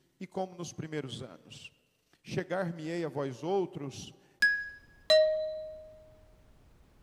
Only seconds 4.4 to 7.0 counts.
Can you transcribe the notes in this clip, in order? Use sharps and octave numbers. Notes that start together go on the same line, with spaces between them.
G#6
D#5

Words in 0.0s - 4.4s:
e como nos primeiros anos. Chegar-me-ei a vós outros